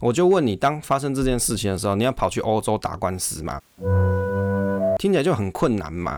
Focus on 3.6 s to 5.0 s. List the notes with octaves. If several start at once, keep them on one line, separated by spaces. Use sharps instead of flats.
F#2 B4
G2
E5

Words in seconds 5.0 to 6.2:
听起来就很困难嘛。